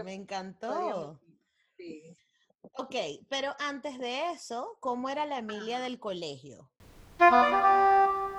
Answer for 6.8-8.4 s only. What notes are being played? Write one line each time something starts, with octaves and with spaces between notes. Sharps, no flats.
F4
B3
D5
G4
G4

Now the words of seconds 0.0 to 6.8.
me encantó. Sí. Ok, pero antes de eso, ¿cómo era la Emilia del colegio?